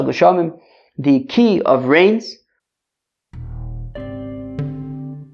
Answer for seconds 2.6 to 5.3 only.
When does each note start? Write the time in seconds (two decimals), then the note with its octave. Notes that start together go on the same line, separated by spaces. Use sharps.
3.33 D#1
3.95 G#1 C#3 C4 G4 D5
4.59 D3